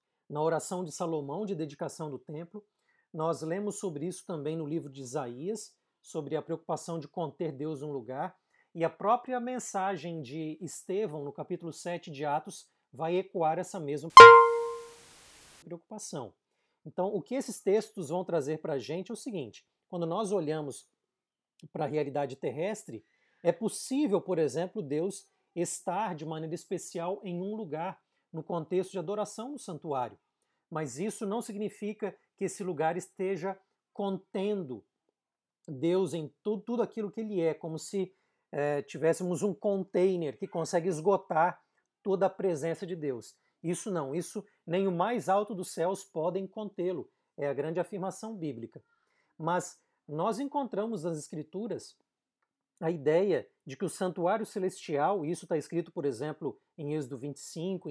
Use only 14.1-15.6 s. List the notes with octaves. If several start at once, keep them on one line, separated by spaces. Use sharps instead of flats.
A#4 C6